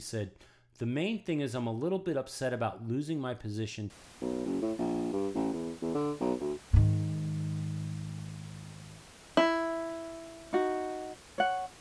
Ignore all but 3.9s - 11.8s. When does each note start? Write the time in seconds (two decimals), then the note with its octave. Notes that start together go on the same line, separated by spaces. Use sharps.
4.22 B1
4.46 F#1
4.62 A2
4.78 A#1
5.13 G2
5.34 A1
5.53 E2
5.82 E2
5.95 D3
6.20 B1
6.40 D2
6.73 G#2 D#3
9.37 E4
10.53 D#4 F#4
11.38 C#5 F#5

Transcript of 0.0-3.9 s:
said. The main thing is, I'm a little bit upset about losing my position